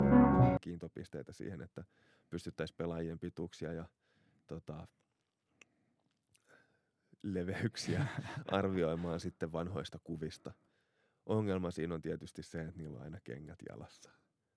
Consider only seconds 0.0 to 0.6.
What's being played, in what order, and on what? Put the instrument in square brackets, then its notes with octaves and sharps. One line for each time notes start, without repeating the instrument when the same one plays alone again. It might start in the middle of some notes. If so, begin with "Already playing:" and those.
Already playing: [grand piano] C#2 C#3 F#3
[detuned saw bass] B3 [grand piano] C#4
[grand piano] F#3
[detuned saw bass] B2